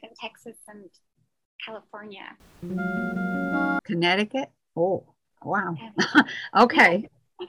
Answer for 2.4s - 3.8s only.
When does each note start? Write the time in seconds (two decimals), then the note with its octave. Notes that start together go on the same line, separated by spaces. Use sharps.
2.63 F3
2.70 F#3
2.77 G#3 F5
2.97 A#3
3.16 F#3 F5
3.34 C#4
3.53 C#4 D#4